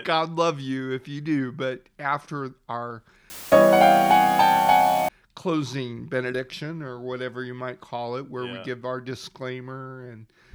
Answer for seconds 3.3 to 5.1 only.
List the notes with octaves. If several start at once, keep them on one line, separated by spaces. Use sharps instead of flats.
E3 G3 B3 C#5 D#5
F#5
F5 G5
F#5 G#5
G5 A5
F#5 G#5